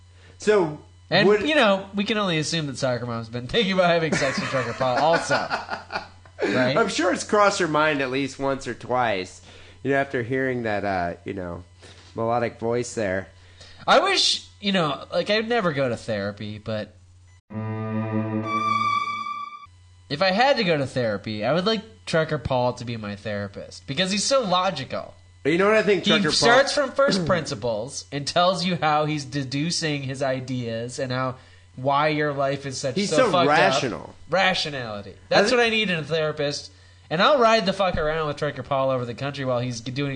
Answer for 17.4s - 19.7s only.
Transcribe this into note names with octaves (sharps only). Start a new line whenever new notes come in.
A2
D6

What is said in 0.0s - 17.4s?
so And would, you know, we can only assume that soccer mom's been thinking about having sex with Trucker Paul also. Right? I'm sure it's crossed her mind at least once or twice. You know, after hearing that, uh, you know, melodic voice there. I wish, you know, like I'd never go to therapy, but